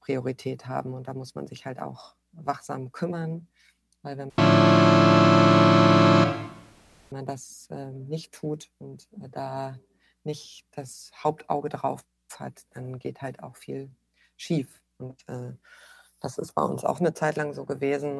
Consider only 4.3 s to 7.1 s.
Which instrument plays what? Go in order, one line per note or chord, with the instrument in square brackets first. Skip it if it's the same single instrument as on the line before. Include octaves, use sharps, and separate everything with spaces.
[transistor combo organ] A2 D3 F3 C#4 E4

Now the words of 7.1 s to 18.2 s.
man das äh, nicht tut und äh, da nicht das Hauptauge drauf hat, dann geht halt auch viel schief und äh, das ist bei uns auch eine Zeit lang so gewesen